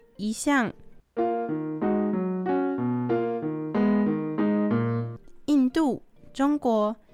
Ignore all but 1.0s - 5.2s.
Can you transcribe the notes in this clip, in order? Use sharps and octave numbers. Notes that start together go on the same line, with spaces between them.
A#3 F4
D#3
G#3 D#4 F#4
F#3
C#4 F#4
B2
A#3 F4
D#3
G#3 B3
D#3
G#3 D#4
A#2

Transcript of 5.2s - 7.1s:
印度、中国，